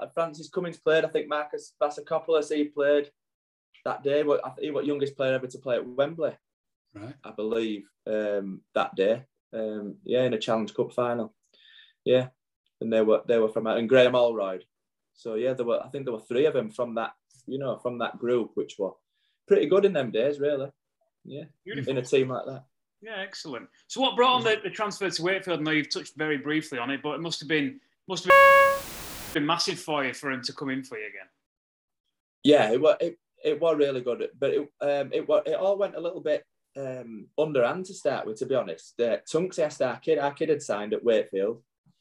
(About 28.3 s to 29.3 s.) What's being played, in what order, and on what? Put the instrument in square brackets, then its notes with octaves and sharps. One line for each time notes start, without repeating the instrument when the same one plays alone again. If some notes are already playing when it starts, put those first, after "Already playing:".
Already playing: [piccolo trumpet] C#5